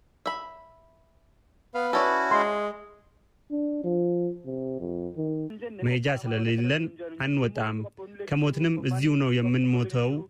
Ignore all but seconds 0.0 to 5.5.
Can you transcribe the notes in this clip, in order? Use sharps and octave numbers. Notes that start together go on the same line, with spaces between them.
E5 B5
B3 B4 F5
C#4 E4 F#4 A4 C#5 D5
G#3 C6
D4
F3
C3
F2
D#3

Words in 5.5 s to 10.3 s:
መሄጃ ስለሌለን አንወጣም፣ ከሞትንም እዚሁ ነው የምንሞተው